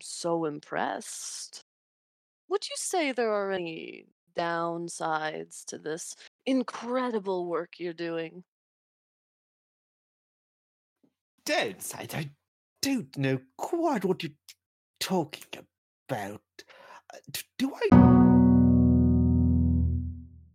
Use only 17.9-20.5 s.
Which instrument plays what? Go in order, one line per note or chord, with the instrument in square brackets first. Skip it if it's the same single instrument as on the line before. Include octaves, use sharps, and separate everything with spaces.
[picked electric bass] E2 B2 F#3 B3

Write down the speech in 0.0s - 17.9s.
so impressed. Would you say there are any downsides to this incredible work you're doing? Downside, I don't know quite what you're talking about. Uh, Do I